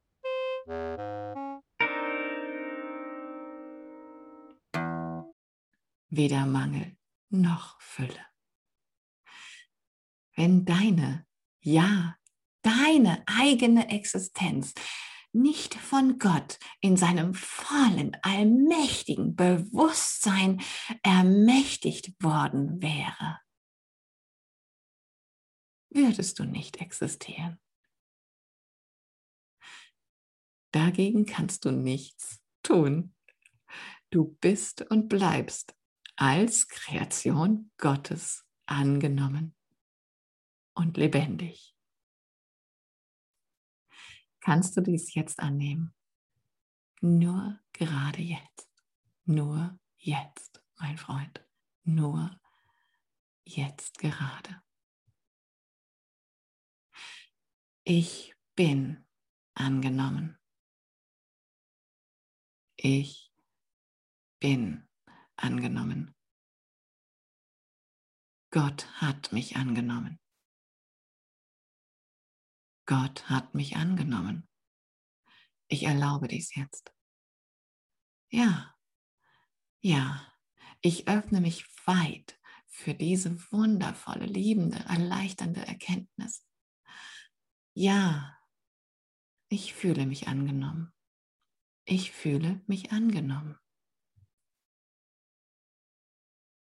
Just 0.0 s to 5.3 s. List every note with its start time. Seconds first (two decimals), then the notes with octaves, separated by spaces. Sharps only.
0.24 C5
0.68 E2
0.97 G#2
1.35 C#4
1.81 C4 D4 D#4 A#4
4.74 E2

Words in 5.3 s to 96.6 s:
Weder Mangel noch Fülle. Wenn deine, ja, deine eigene Existenz nicht von Gott in seinem vollen, allmächtigen Bewusstsein ermächtigt worden wäre, würdest du nicht existieren. Dagegen kannst du nichts tun. Du bist und bleibst als Kreation Gottes angenommen und lebendig. Kannst du dies jetzt annehmen? Nur gerade jetzt. Nur jetzt, mein Freund. Nur jetzt gerade. Ich bin angenommen. Ich bin angenommen. Gott hat mich angenommen. Gott hat mich angenommen. Ich erlaube dies jetzt. Ja, ja, ich öffne mich weit für diese wundervolle, liebende, erleichternde Erkenntnis. Ja, ich fühle mich angenommen. Ich fühle mich angenommen.